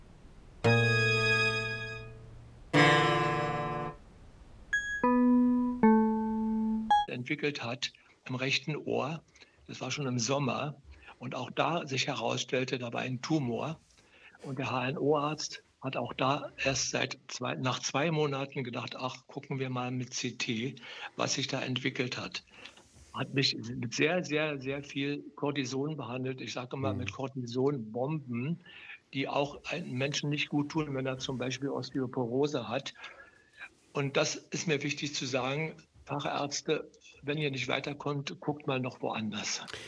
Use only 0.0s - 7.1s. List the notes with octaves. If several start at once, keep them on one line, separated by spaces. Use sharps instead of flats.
A#2 A3 D#6 G#6
A#2 D3 E3
G#6
B3
A3
G#5